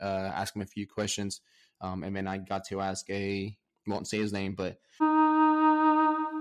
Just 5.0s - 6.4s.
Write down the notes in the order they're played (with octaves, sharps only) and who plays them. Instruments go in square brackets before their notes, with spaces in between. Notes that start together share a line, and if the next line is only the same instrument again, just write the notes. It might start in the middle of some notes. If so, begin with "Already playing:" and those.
Already playing: [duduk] D#4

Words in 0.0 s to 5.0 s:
uh, ask him a few questions, um, and then I got to ask a won't say his name, but